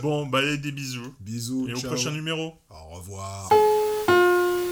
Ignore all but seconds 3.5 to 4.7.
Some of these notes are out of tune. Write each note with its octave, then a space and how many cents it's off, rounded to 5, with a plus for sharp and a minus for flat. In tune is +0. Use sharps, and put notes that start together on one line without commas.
G#4 +40
F4 +30